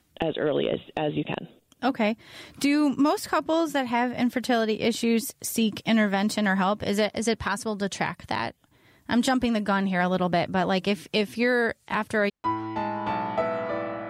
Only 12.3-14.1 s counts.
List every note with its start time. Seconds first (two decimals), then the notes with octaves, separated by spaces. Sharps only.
12.44 A2 B5
12.76 G#3 A5
13.06 B1 A5
13.38 B3 E5
13.69 A2 D5